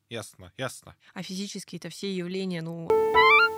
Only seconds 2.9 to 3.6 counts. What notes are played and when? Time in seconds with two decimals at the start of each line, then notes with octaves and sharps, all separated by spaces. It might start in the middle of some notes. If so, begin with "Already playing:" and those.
Already playing: A4
3.14 A4 B5
3.22 C6
3.30 D6
3.39 F6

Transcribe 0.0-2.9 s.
ясно, ясно. А физические-то все явления, ну